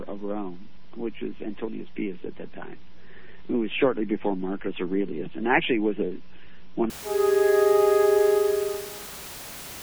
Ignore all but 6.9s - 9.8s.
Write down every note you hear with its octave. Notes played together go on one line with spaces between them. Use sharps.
G4 G#4 D#5